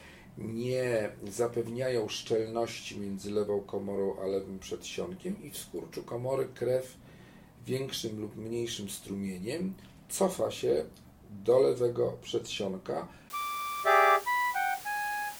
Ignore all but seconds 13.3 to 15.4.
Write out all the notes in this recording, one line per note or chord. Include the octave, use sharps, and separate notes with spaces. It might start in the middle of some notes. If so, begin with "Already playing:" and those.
D6
G4 G#4 D5 E5 D6
B5
F#5 G5
G#5